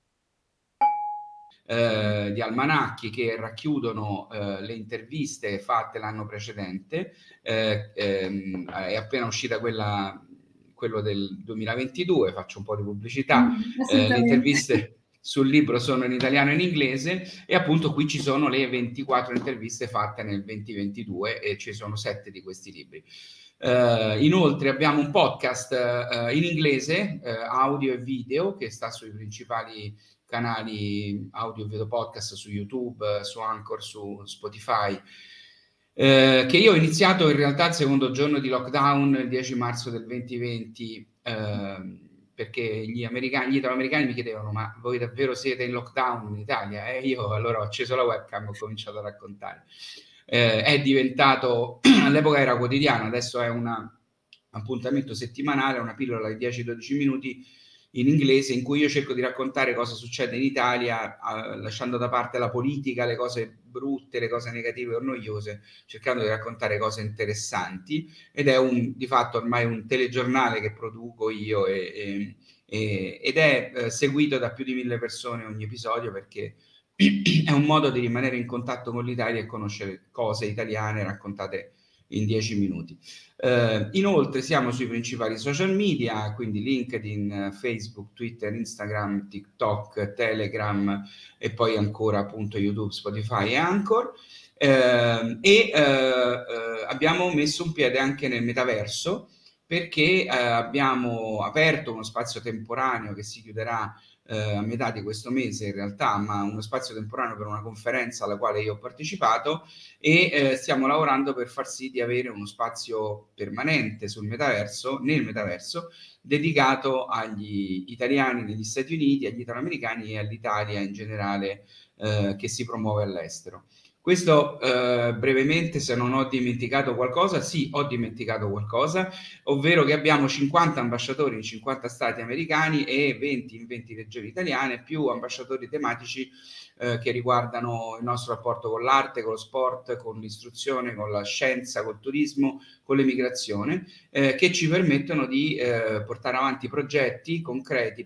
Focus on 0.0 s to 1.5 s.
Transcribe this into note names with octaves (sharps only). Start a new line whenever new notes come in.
G#5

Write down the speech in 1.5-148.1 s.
eh, di almanacchi che racchiudono eh, le interviste fatte l'anno precedente. Eh, ehm, è appena uscita quella, quello del 2022, faccio un po' di pubblicità. Mm, eh, le interviste sul libro sono in italiano e in inglese e appunto qui ci sono le 24 interviste fatte nel 2022 e ci sono 7 di questi libri. Uh, inoltre abbiamo un podcast uh, in inglese, uh, audio e video, che sta sui principali canali audio e video podcast su YouTube, su Anchor, su Spotify, eh, che io ho iniziato in realtà il secondo giorno di lockdown, il 10 marzo del 2020, eh, perché gli, americani, gli italoamericani mi chiedevano ma voi davvero siete in lockdown in Italia? E io allora ho acceso la webcam e ho cominciato a raccontare. Eh, è diventato, all'epoca era quotidiano, adesso è un appuntamento settimanale, una pillola di 10-12 minuti in inglese in cui io cerco di raccontare cosa succede in Italia, eh, lasciando da parte la politica, le cose brutte, le cose negative o noiose, cercando di raccontare cose interessanti. Ed è un, di fatto ormai un telegiornale che produco io e, e, e, ed è eh, seguito da più di mille persone ogni episodio perché è un modo di rimanere in contatto con l'Italia e conoscere cose italiane raccontate in dieci minuti. Uh, inoltre siamo sui principali social media, quindi LinkedIn, Facebook, Twitter, Instagram, TikTok, Telegram e poi ancora appunto YouTube, Spotify e Anchor. Uh, e uh, abbiamo messo un piede anche nel metaverso perché abbiamo aperto uno spazio temporaneo che si chiuderà eh, a metà di questo mese in realtà, ma uno spazio temporaneo per una conferenza alla quale io ho partecipato e eh, stiamo lavorando per far sì di avere uno spazio permanente sul metaverso, nel metaverso, dedicato agli italiani negli Stati Uniti, agli italoamericani e all'Italia in generale eh, che si promuove all'estero. Questo eh, brevemente, se non ho dimenticato qualcosa, sì, ho dimenticato qualcosa, ovvero che abbiamo 50 ambasciatori in 50 stati americani e 20 in 20 regioni italiane, più ambasciatori tematici eh, che riguardano il nostro rapporto con l'arte, con lo sport, con l'istruzione, con la scienza, col turismo, con l'emigrazione, eh, che ci permettono di eh, portare avanti progetti concreti,